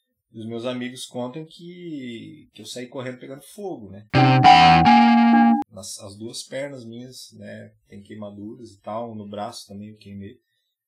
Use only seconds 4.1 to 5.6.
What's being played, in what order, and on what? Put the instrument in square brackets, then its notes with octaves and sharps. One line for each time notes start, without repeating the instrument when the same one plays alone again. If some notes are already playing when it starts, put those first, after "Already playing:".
[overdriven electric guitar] C3 [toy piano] C#4 D#4 D5
[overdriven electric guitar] E2 B5 [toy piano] F#5 G5
[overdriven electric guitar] A#3 [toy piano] G#5
[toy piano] D4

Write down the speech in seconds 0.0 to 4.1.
E os meus amigos contam que, que eu saí correndo pegando fogo, né?